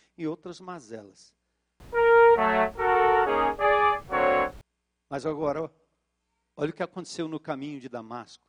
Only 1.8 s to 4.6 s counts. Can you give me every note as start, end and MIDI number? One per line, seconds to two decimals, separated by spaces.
1.94 2.33 70
2.37 2.63 54
2.37 2.63 57
2.78 3.23 66
2.78 3.23 69
2.78 3.23 70
3.26 3.49 49
3.26 3.49 58
3.26 3.49 61
3.26 3.49 63
3.26 3.49 68
3.60 3.93 68
3.60 3.93 74
4.11 4.43 50
4.11 4.43 54
4.11 4.43 58
4.11 4.43 60
4.11 4.43 66
4.11 4.43 73